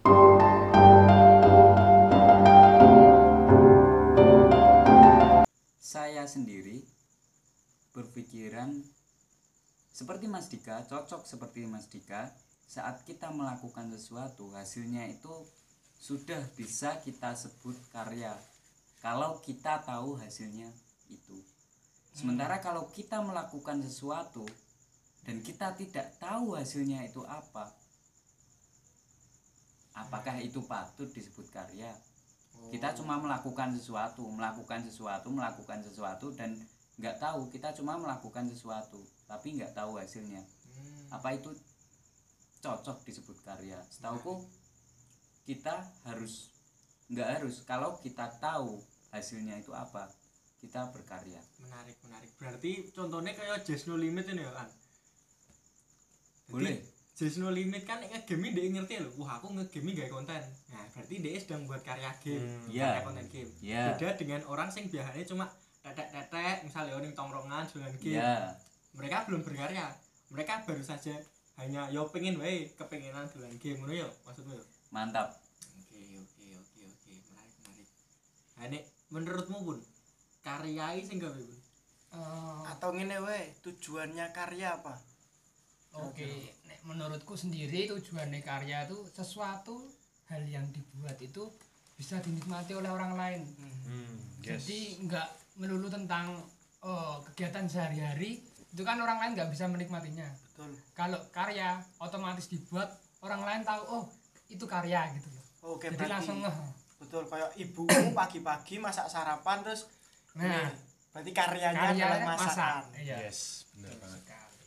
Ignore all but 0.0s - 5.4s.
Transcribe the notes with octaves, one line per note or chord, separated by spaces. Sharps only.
G1 G2 G3 C6
A5
G1 G2 G3 G5
F5
G1 G2 G3 F5
F5
G1 G2 G3 F5
F5
G5
F5
D2 C3 G3 F5
D2 C3 G3
D2 C3 G3 D5
F5
D2 C3 G3 G5
A5
F5